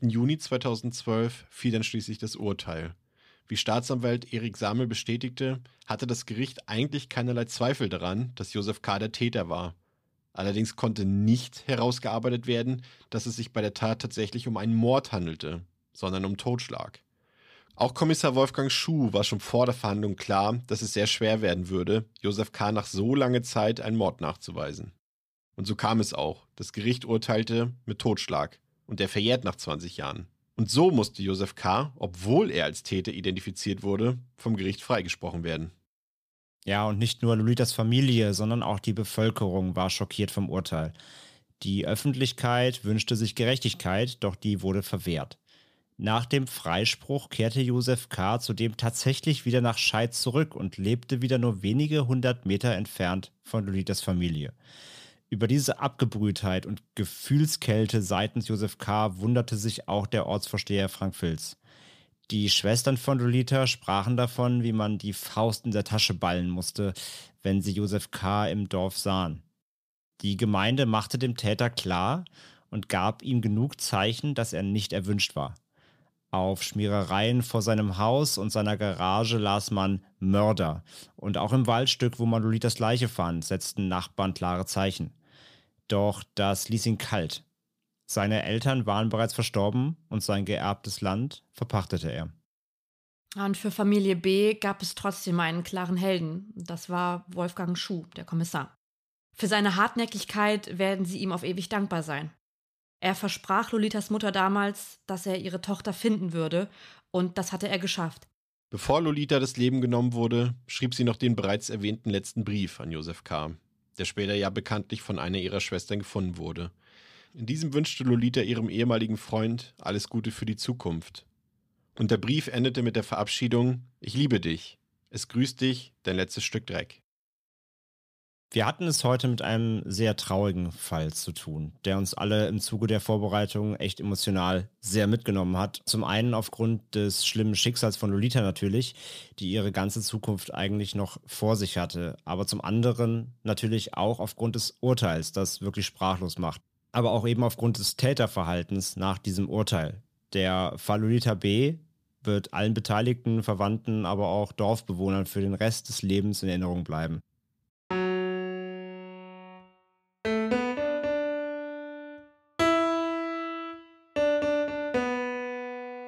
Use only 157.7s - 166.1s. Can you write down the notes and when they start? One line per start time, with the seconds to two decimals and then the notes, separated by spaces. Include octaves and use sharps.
157.90 F#3
160.25 A3
160.51 B3
160.77 D4
161.03 D4
162.59 E4
164.16 D4
164.42 D4
164.68 D4
164.94 B3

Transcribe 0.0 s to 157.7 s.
Juni 2012 fiel dann schließlich das Urteil. Wie Staatsanwalt Erik Samel bestätigte, hatte das Gericht eigentlich keinerlei Zweifel daran, dass Josef K. der Täter war. Allerdings konnte nicht herausgearbeitet werden, dass es sich bei der Tat tatsächlich um einen Mord handelte, sondern um Totschlag. Auch Kommissar Wolfgang Schuh war schon vor der Verhandlung klar, dass es sehr schwer werden würde, Josef K. nach so langer Zeit einen Mord nachzuweisen. Und so kam es auch. Das Gericht urteilte mit Totschlag und der verjährt nach 20 Jahren. Und so musste Josef K., obwohl er als Täter identifiziert wurde, vom Gericht freigesprochen werden. Ja, und nicht nur Lolitas Familie, sondern auch die Bevölkerung war schockiert vom Urteil. Die Öffentlichkeit wünschte sich Gerechtigkeit, doch die wurde verwehrt. Nach dem Freispruch kehrte Josef K. zudem tatsächlich wieder nach Scheid zurück und lebte wieder nur wenige hundert Meter entfernt von Lolitas Familie. Über diese Abgebrühtheit und Gefühlskälte seitens Josef K. wunderte sich auch der Ortsvorsteher Frank Filz. Die Schwestern von Lolita sprachen davon, wie man die Faust in der Tasche ballen musste, wenn sie Josef K. im Dorf sahen. Die Gemeinde machte dem Täter klar und gab ihm genug Zeichen, dass er nicht erwünscht war. Auf Schmierereien vor seinem Haus und seiner Garage las man Mörder. Und auch im Waldstück, wo man Lolitas Leiche fand, setzten Nachbarn klare Zeichen. Doch das ließ ihn kalt. Seine Eltern waren bereits verstorben und sein geerbtes Land verpachtete er. Und für Familie B gab es trotzdem einen klaren Helden. Das war Wolfgang Schuh, der Kommissar. Für seine Hartnäckigkeit werden sie ihm auf ewig dankbar sein. Er versprach Lolitas Mutter damals, dass er ihre Tochter finden würde, und das hatte er geschafft. Bevor Lolita das Leben genommen wurde, schrieb sie noch den bereits erwähnten letzten Brief an Josef K., der später ja bekanntlich von einer ihrer Schwestern gefunden wurde. In diesem wünschte Lolita ihrem ehemaligen Freund alles Gute für die Zukunft. Und der Brief endete mit der Verabschiedung: Ich liebe dich. Es grüßt dich, dein letztes Stück Dreck. Wir hatten es heute mit einem sehr traurigen Fall zu tun, der uns alle im Zuge der Vorbereitung echt emotional sehr mitgenommen hat. Zum einen aufgrund des schlimmen Schicksals von Lolita natürlich, die ihre ganze Zukunft eigentlich noch vor sich hatte, aber zum anderen natürlich auch aufgrund des Urteils, das wirklich sprachlos macht. Aber auch eben aufgrund des Täterverhaltens nach diesem Urteil. Der Fall Lolita B. wird allen Beteiligten, Verwandten, aber auch Dorfbewohnern für den Rest des Lebens in Erinnerung bleiben.